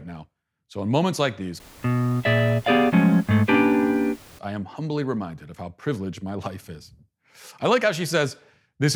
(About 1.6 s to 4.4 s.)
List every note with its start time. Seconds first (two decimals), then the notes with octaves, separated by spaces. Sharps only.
1.84 B2
2.25 A#2 G#4 D5 E5
2.66 B3 G4 G#4 D5 F5
2.93 F3 F#3 G#3 A3 C#4
3.29 G#2 A3
3.48 A#3 C#4 D4 G4 B4